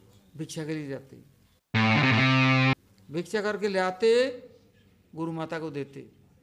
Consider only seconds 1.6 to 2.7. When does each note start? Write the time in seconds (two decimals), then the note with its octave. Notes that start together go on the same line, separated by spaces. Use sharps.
1.75 A2
1.95 D3
2.03 C3
2.10 A2
2.17 C3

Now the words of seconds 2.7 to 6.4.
भिक्षा करके ले आते गुरु माता को देते।